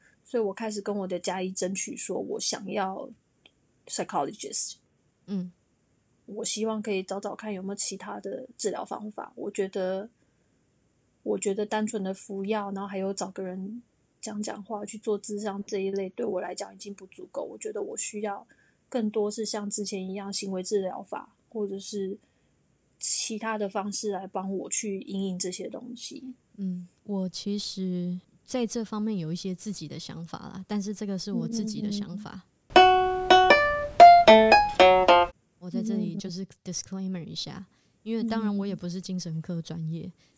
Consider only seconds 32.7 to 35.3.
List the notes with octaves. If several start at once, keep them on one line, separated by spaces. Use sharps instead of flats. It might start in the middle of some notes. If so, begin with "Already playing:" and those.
F#4
F#4
D5
F5
A3
G#5
F#3
F3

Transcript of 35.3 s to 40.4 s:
我在这里就是 disclaimer 一下，因为当然我也不是精神科专业，